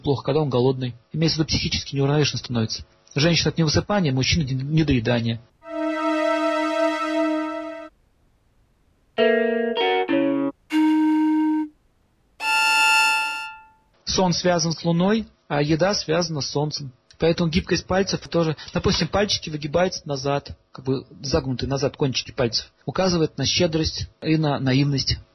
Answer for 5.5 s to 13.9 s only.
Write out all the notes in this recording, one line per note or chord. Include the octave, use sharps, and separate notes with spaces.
D#4 E5
A#3 A4 B4 E5
F#4 A#4
C#3 E4 C#5
D#4
A5 F6